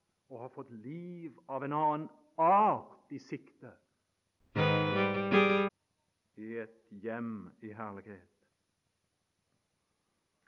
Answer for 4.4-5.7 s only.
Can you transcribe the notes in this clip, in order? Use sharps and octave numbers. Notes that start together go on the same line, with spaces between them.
G#2 D#3 B4
G3
G3 G#4